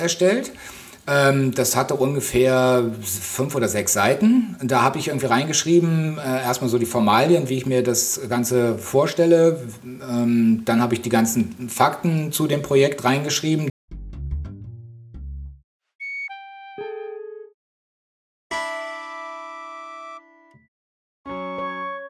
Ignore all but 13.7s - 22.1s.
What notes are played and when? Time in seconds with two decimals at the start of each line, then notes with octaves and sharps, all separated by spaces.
13.91 G1 D#3
14.13 C#2
14.31 D2
14.45 G2 G#3
14.64 A#2
15.14 C#2
16.00 C#7
16.29 G5
16.78 G#4 A4
18.51 D4 E4 E5 D6 B6
21.26 F#3 C#4 C#6
21.58 C#5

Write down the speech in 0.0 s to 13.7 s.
erstellt. Ähm, das hatte ungefähr fünf oder sechs Seiten. Da habe ich irgendwie reingeschrieben, äh, erstmal so die Formalien, wie ich mir das Ganze vorstelle. Ähm, dann habe ich die ganzen Fakten zu dem Projekt reingeschrieben,